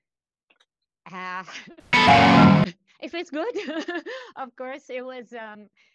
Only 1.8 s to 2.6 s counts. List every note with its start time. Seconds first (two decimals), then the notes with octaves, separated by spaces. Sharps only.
1.94 B3 A4
2.07 F#2 A#2 F5 F#5 G#5
2.34 D#3 G3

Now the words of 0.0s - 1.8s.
Uh,